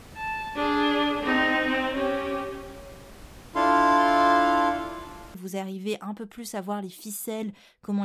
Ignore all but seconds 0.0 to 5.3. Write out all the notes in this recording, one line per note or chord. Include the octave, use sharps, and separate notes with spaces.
A5
D4 G#4
C4 D#4
C4
C#4 G4
D4 E4 F4 A4 F5 C6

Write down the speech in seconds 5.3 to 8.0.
vous arrivez un peu plus à voir les ficelles, comment